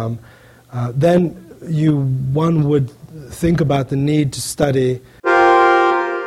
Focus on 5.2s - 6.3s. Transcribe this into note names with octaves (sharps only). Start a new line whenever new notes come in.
F4 G4 A#4 C5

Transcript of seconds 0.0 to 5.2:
uh, then you one would think about the need to study